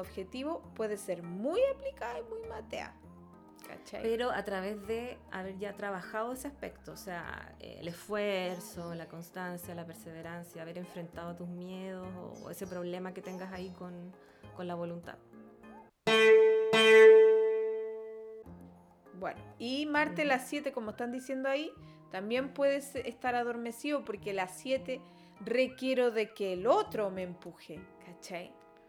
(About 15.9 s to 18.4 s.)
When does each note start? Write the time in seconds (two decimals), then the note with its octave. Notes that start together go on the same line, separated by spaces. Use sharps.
16.07 A3
16.73 A3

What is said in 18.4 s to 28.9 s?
Bueno, y Marte las 7, como están diciendo ahí, también puedes estar adormecido porque las 7 requiero de que el otro me empuje, ¿cachai?